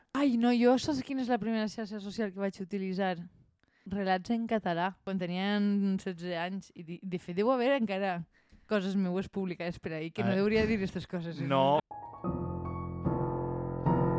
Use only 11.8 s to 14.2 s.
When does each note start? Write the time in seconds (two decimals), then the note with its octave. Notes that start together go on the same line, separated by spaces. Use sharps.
11.91 G#5
12.02 A#5
12.13 C#6
12.24 F1 F2 F3 D#6
12.65 C#6
13.05 F1 F2 F3
13.86 F1 F2 F3 A#5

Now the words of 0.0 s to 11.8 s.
Ai, no, jo saps quina és la primera xarxa social que vaig utilitzar? Relats en català, quan tenien 16 anys. I de, de fet, deu haver encara coses meues publicades per ahí, que no hauria de dir aquestes coses. eh? No.